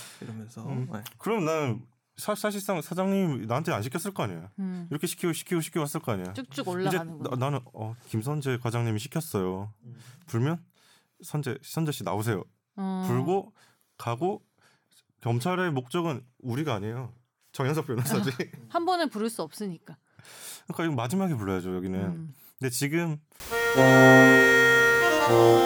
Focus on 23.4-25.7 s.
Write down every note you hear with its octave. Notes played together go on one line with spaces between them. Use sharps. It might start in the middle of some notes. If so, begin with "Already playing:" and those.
A#3
C3 A#3
F4
D#4
D4
A#2 C4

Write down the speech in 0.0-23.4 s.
이러면서 음. 네. 그럼 나는 사, 사실상 사장님 나한테 안 시켰을 거 아니에요. 음. 이렇게 시키고 시키고 시키고 왔을 거 아니야. 쭉쭉 이제 올라가는구나. 나, 나는 어 김선재 과장님이 시켰어요. 불면 선재 선재 씨 나오세요. 어. 불고 가고 검찰의 목적은 우리가 아니에요. 정현석 변호사지. 한 번에 부를 수 없으니까. 그러니까 이거 마지막에 불러야죠 여기는. 음. 근데 지금